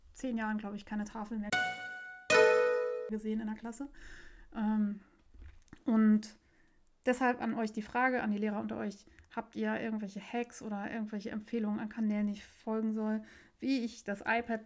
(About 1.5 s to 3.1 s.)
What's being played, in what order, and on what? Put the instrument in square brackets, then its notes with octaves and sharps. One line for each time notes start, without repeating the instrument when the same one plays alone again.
[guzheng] F#5
A4 B4 D#5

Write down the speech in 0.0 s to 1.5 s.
zehn Jahren, glaube ich, keine Tafel mehr